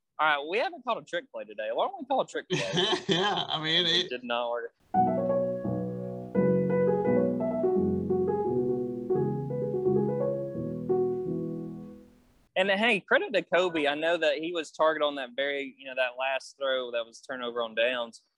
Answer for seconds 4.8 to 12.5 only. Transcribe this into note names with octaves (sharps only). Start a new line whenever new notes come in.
B1 B2 F#3 B3 F#5
E5
C#5
C#5
B1 B2 B3
F#1 F#2 C#3 F#3 B4
B4
G#4
B1 B2 G#3 B4
C#5
E5
E5
F#4
F#1 F#2 E3 G#3 B3
F#4
G#4
C#2 B2 G#3 B3 F#4
F#4
F#4
F#4
E1 E2 C#3 G#3 G#4
B4
G#4
F#4
C#2 C#3 E3 G#3 F#4
G#4
B4
C#5
E1 E2 B2 B3
F#4
E1 E2 E3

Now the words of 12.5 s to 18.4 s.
And hey, credit to Kobe. I know that he was targeted on that very, you know, that last throw that was turnover on downs.